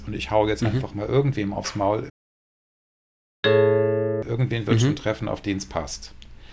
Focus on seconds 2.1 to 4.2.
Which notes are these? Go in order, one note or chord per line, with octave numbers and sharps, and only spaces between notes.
A2 G#4